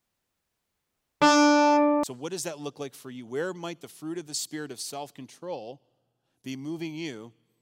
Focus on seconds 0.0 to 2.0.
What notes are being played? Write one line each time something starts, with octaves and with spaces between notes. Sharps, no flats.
D4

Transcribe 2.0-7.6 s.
so, what does that look like for you? Where might the fruit of the spirit of self control be moving you